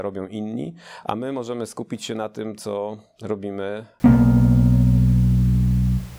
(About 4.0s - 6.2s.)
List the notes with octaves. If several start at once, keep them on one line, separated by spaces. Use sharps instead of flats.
B1 A#3 B3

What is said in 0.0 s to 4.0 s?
robią inni, a my możemy skupić się na tym, co robimy